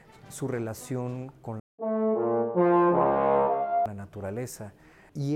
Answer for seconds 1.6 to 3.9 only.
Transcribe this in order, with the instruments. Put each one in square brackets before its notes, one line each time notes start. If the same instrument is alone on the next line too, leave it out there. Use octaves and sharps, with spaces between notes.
[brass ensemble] A3
A#2
F3
C#2
F5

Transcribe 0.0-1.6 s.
su relación con